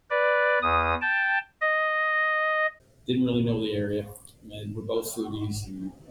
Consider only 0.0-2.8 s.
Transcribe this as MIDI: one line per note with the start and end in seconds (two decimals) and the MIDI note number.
0.10 0.59 71
0.10 0.59 74
0.62 0.94 40
0.62 0.94 87
1.02 1.39 79
1.02 1.39 81
1.61 2.67 75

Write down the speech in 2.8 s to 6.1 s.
didn't really know the area, and we're both foodies, and